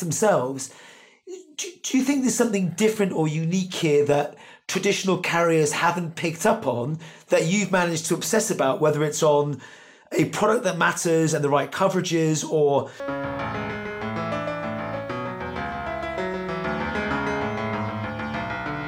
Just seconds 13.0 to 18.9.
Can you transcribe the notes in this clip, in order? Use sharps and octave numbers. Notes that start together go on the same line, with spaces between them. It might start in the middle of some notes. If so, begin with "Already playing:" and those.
Already playing: C#4
C#3
E1
A1
G#3
G#3
G#3
A2
E3
D4
D4
A2
A1
C#4
B2
F#3
E2
C#2
C#2
E4
E4
F#3
F#3
E3
D2
E2
G#3
C#3
G#3
A2
A2
G#2
G#2
D2
D2
B1
B1
D3